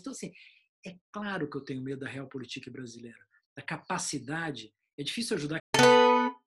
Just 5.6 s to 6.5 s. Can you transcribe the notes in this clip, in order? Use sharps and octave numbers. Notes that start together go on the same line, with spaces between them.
B3 A4 B4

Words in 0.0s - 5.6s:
Então, assim, é claro que eu tenho medo da real política brasileira, da capacidade é difícil ajudar